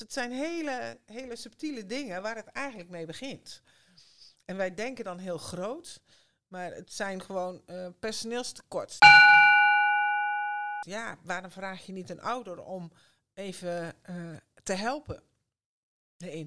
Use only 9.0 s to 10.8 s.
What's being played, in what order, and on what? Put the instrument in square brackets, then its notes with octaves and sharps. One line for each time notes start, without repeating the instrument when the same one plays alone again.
[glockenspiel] G#5 F#6 D7 F7